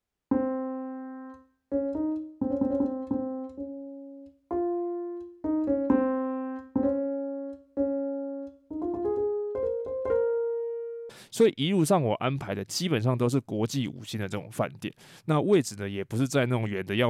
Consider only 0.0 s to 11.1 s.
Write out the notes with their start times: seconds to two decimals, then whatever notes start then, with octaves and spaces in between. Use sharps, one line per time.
0.31 C4
1.72 C#4
1.95 D#4
2.41 C4
2.50 C#4
2.61 C4
2.70 C#4
2.80 C4
3.11 C4
3.57 C#4
4.51 F4
5.44 D#4
5.67 C#4
5.90 C4
6.76 C4
6.83 C#4
7.77 C#4
8.70 D#4
8.82 F4
8.94 F4
9.04 G#4
9.17 G#4
9.55 C5
9.63 A#4
9.86 C5
10.05 C5
10.10 A#4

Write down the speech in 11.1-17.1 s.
所以一路上我安排的基本上都是国际五星的这种饭店，那位置呢也不是在那种远的要。